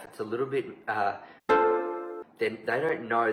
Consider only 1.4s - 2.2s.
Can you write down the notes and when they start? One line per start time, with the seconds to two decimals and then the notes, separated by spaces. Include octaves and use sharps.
1.49 D4 F4 A4 C5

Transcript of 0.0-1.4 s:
It's a little bit, uh,